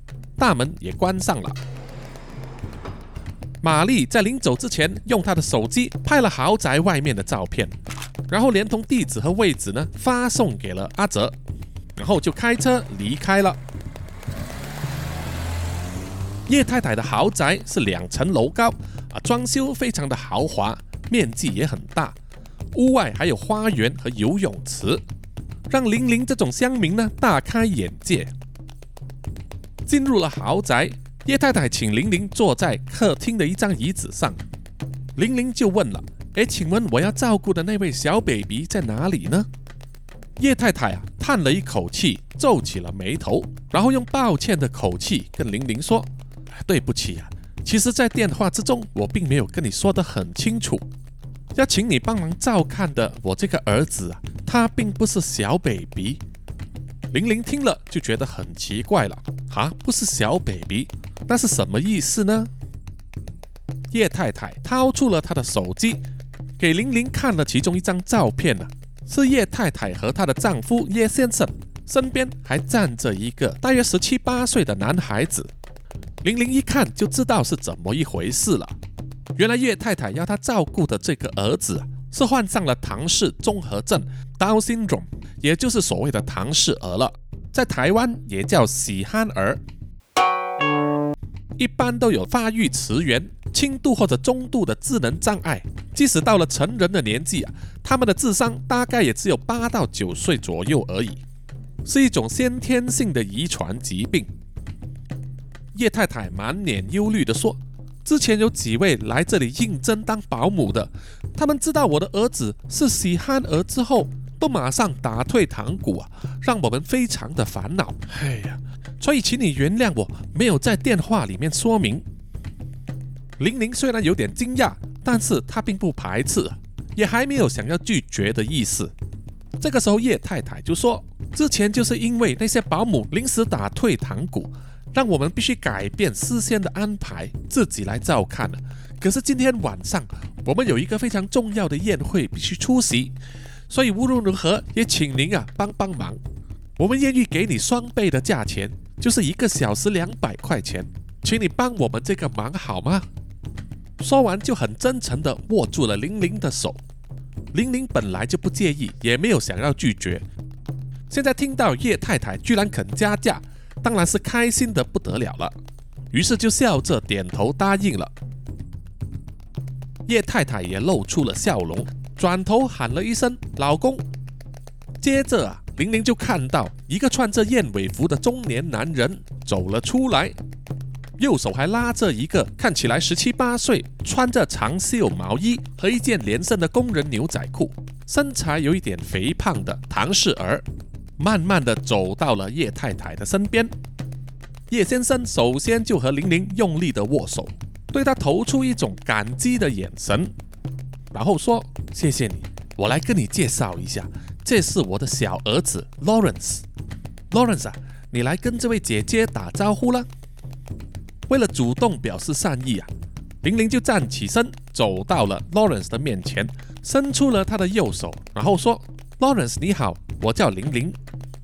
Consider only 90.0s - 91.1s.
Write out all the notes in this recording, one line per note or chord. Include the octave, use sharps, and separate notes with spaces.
F#3 B4 F#5 G5
D3 C#5